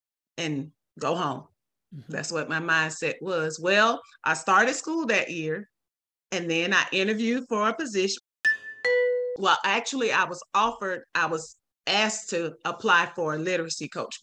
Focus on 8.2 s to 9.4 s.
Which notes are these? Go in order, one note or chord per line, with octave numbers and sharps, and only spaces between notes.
A6
B4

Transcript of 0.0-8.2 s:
and go home. Mm-hmm. That's what my mindset was. Well, I started school that year and then I interviewed for a position.